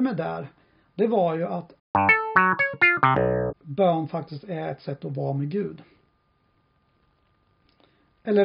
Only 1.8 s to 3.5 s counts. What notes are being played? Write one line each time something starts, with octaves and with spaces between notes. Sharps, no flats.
G2
A4
F#3
C#5
F4
C3
B1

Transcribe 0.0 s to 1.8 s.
mig där, det var ju att